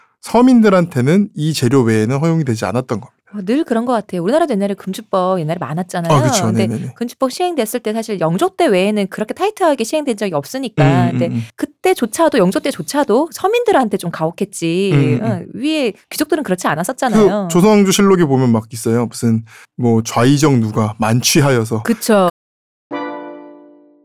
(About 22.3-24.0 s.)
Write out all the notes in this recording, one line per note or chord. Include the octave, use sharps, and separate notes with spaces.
D4 F4 B4 B5 D6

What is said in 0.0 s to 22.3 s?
서민들한테는 이 재료 외에는 허용이 되지 않았던 겁니다. 어, 늘 그런 것 같아요. 우리나라도 옛날에 금주법 옛날에 많았잖아요. 아, 그렇죠. 근데 네네네. 금주법 시행됐을 때 사실 영조 때 외에는 그렇게 타이트하게 시행된 적이 없으니까. 음, 근데 음, 음. 그때조차도 영조 때조차도 서민들한테 좀 가혹했지. 음, 음. 어, 위에 귀족들은 그렇지 않았었잖아요. 그 조선왕조 실록에 보면 막 있어요. 무슨 뭐 좌이정 누가 만취하여서 그쵸.